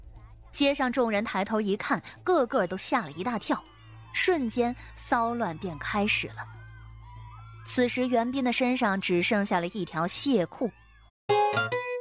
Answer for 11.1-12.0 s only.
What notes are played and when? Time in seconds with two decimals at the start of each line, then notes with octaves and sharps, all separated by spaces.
11.29 G#4 C5 C#5 G#5
11.53 A2 F5
11.72 B4